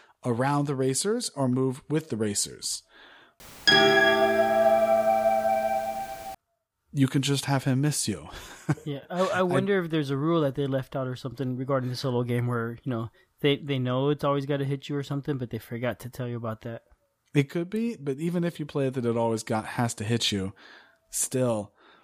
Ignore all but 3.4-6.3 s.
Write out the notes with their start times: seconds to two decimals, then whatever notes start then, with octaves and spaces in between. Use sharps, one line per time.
3.67 A2 G4 E5 G5 G#6